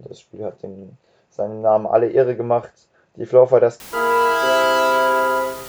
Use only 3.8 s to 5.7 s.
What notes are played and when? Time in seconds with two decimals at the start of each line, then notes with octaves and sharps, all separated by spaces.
3.93 A#3 E4 G#4 B5 F6
4.43 C3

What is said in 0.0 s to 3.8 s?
Das Spiel hat den, seinen Namen alle Ehre gemacht. Die Flowfighters